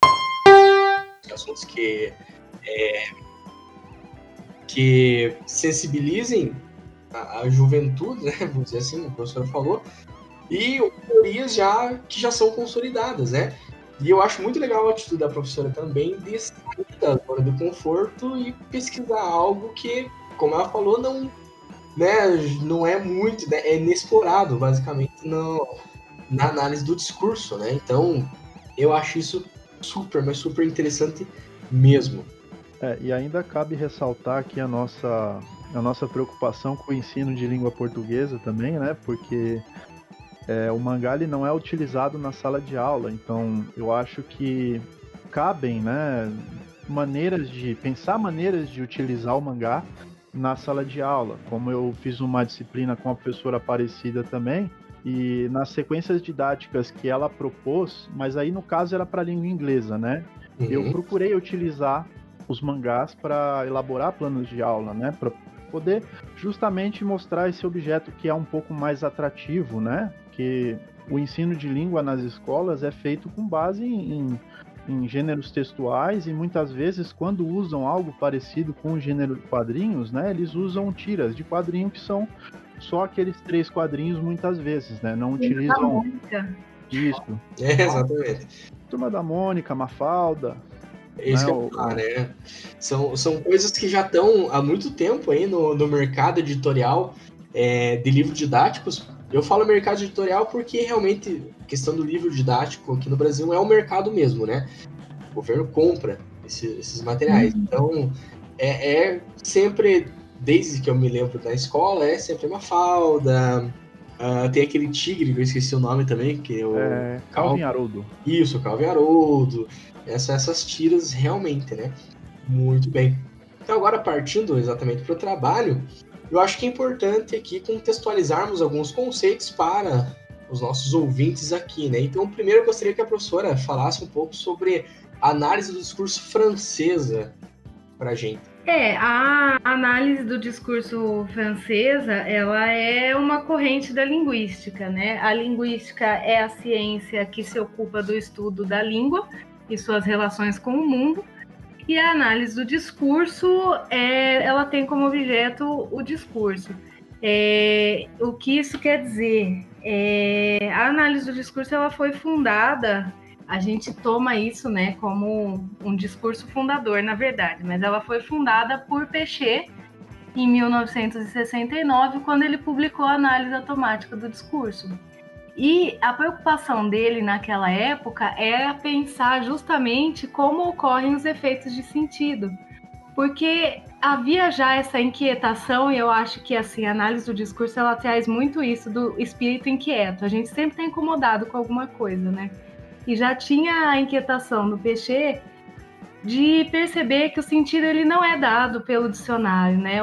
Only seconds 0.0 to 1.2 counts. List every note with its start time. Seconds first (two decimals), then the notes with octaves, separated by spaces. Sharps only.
0.03 C6
0.46 G4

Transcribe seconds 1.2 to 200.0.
que assuntos que, é, que sensibilizem a, a juventude, né? Vamos dizer assim, o professor falou, e teorias já que já são consolidadas, né? E eu acho muito legal a atitude da professora também de sair da zona do conforto e pesquisar algo que, como ela falou, não, né, não é muito, né, é inexplorado, basicamente, no, na análise do discurso, né? Então, eu acho isso super, mas super interessante mesmo. É, e ainda cabe ressaltar aqui a nossa a nossa preocupação com o ensino de língua portuguesa também, né? Porque é, o mangá ele não é utilizado na sala de aula, então eu acho que cabem, né? Maneiras de pensar maneiras de utilizar o mangá na sala de aula, como eu fiz uma disciplina com a professora Aparecida também, e nas sequências didáticas que ela propôs, mas aí no caso era para língua inglesa, né? Uhum. Eu procurei utilizar os mangás para elaborar planos de aula, né? Para poder justamente mostrar esse objeto que é um pouco mais atrativo, né? Que o ensino de língua nas escolas é feito com base em, em gêneros textuais e muitas vezes quando usam algo parecido com o gênero de quadrinhos, né? Eles usam tiras de quadrinho que são só aqueles três quadrinhos muitas vezes, né? Não utilizam isso. É, exatamente. Turma da Mônica, Mafalda, esse não, que falar, né? São, são coisas que já estão há muito tempo aí no, no mercado editorial é, de livros didáticos. Eu falo mercado editorial porque realmente a questão do livro didático aqui no Brasil é o mercado mesmo, né? O governo compra esse, esses materiais. Uhum. Então, é, é, sempre, desde que eu me lembro da escola, é sempre uma falda. Uh, tem aquele tigre, que eu esqueci o nome também, que é o. É, Calvin Haroldo. Isso, Calvin Haroldo essa, essas tiras realmente, né? Muito bem. Então, agora partindo exatamente para o trabalho, eu acho que é importante aqui contextualizarmos alguns conceitos para os nossos ouvintes aqui, né? Então, primeiro eu gostaria que a professora falasse um pouco sobre a análise do discurso francesa para a gente. É, a análise do discurso francesa, ela é uma corrente da linguística, né? A linguística é a ciência que se ocupa do estudo da língua e suas relações com o mundo. E a análise do discurso, é, ela tem como objeto o discurso. É, o que isso quer dizer? É, a análise do discurso ela foi fundada, a gente toma isso né, como um discurso fundador, na verdade, mas ela foi fundada por Pechet em 1969, quando ele publicou a análise automática do discurso. E a preocupação dele naquela época era pensar justamente como ocorrem os efeitos de sentido. porque havia já essa inquietação e eu acho que assim a análise do discurso ela traz muito isso do espírito inquieto. A gente sempre está incomodado com alguma coisa, né? E já tinha a inquietação do peixe de perceber que o sentido ele não é dado pelo dicionário, né?